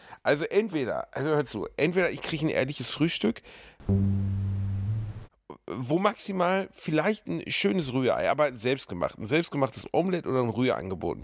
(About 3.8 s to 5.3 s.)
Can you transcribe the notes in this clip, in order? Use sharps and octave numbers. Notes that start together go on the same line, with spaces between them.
G2
A2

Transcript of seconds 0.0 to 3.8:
Also entweder, also hör zu, entweder ich kriege ein ehrliches Frühstück,